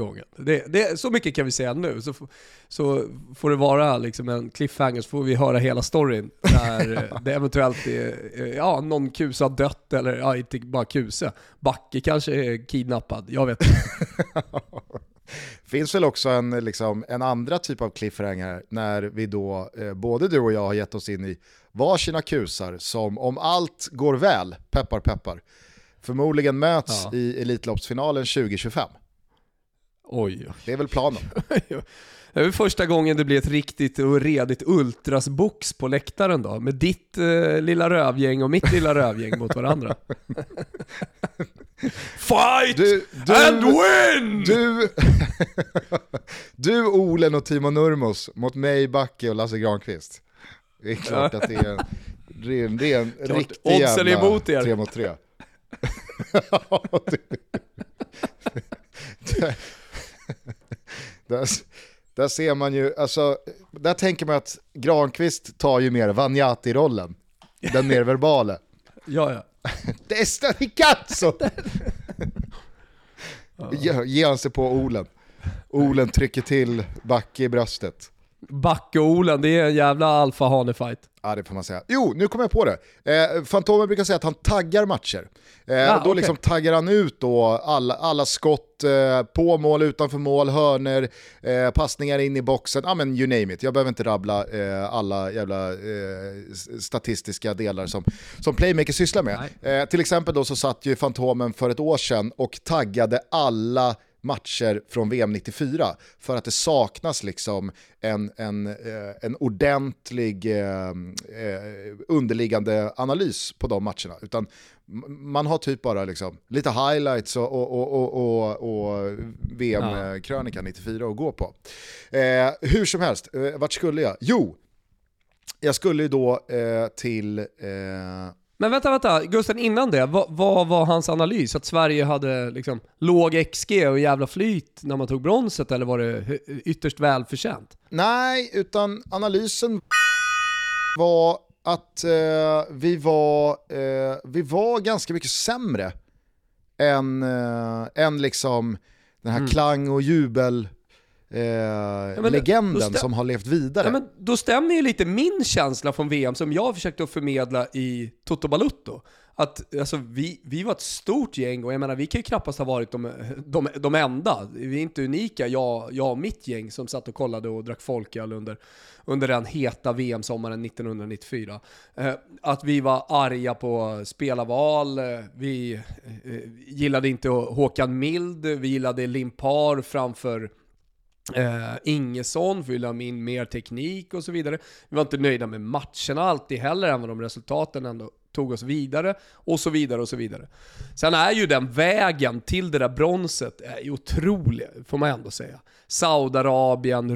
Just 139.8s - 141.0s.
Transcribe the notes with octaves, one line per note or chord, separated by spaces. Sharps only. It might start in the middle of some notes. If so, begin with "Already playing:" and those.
D#6 F#6 A#6 B6 D#7 F#7